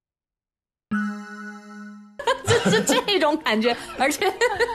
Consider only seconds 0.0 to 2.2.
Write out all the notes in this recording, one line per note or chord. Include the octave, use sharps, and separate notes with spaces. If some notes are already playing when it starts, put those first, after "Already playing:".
G#3 E6 F#6